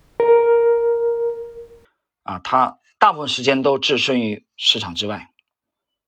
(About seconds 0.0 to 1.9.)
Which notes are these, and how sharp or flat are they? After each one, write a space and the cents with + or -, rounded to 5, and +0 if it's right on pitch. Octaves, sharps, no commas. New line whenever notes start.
A#4 +5